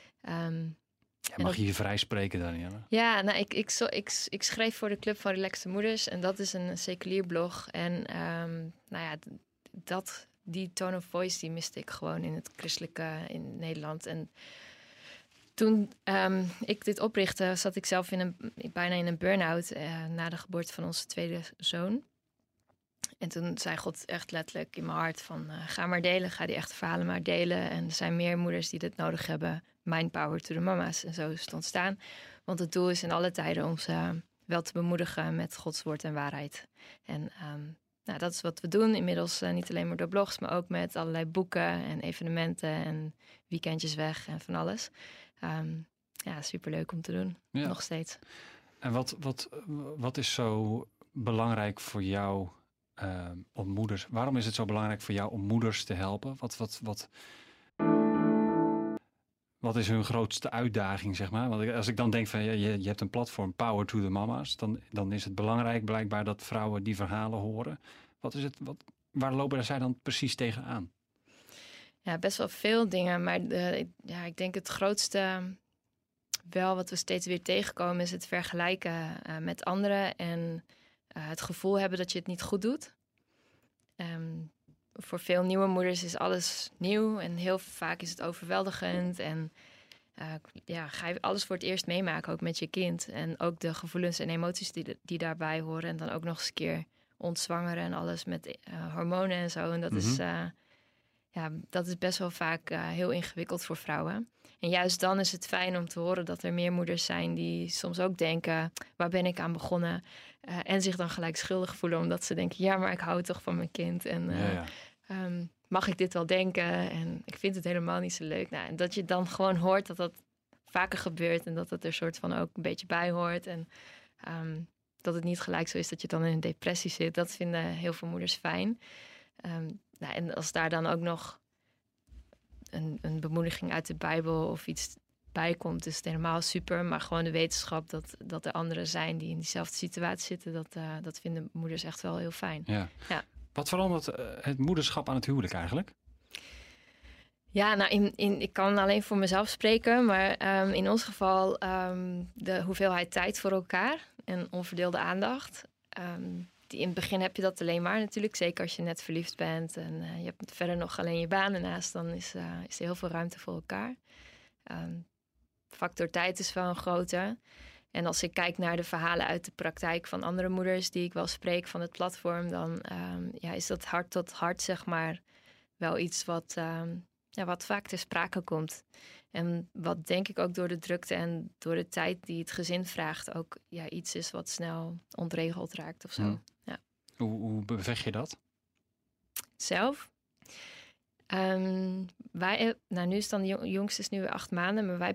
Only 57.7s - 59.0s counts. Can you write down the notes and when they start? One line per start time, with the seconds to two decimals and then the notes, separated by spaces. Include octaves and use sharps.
57.79 E3 A3 D4
58.14 E3 A3 D4
58.48 E3 A3 D4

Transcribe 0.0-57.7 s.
Ehm, Ja, mag je hier vrij spreken, Danielle? ja, nou, ik, ik, zo, ik, ik schreef voor de Club van Relaxte Moeders. En dat is een seculier blog. En ehm, nou ja, dat, die tone of voice die miste ik gewoon in het christelijke in Nederland. En Toen ehm, ik dit oprichtte, zat ik zelf in een, bijna in een burn-out eh, na de geboorte van onze tweede zoon. En toen zei God echt letterlijk in mijn hart van eh, ga maar delen, ga die echte verhalen maar delen. En er zijn meer moeders die dit nodig hebben. Mind power to the mama's. En zo is het ontstaan. Want het doel is in alle tijden om ze wel te bemoedigen met Gods woord en waarheid. En ehm, nou, dat is wat we doen. Inmiddels uh, niet alleen maar door blogs, maar ook met allerlei boeken en evenementen en weekendjes weg en van alles. Um, ja, superleuk om te doen. Ja. Nog steeds. En wat, wat, wat is zo belangrijk voor jou uh, om moeders? Waarom is het zo belangrijk voor jou om moeders te helpen? Wat, wat, wat,